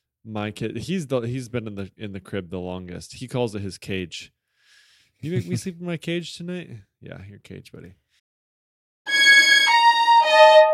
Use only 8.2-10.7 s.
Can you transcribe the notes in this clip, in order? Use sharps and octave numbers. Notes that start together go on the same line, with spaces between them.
G#6 C#7
A#5
D#5 A5